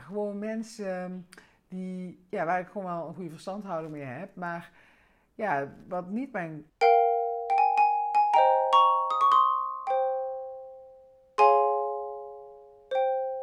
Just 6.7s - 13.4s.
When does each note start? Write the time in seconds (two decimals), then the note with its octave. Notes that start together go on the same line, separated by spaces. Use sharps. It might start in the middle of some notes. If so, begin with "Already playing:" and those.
6.81 A#4 F5 G5
7.50 G5
7.58 G#5
7.78 G#5
8.15 G#5
8.34 C5 D#5 G5 A#5
8.73 A#5 C#6
9.10 D#6
9.21 C#6
9.32 C6 D#6
9.87 C5 G5
11.38 G#4 C#5 F5 G#5 C6
12.91 C5 G5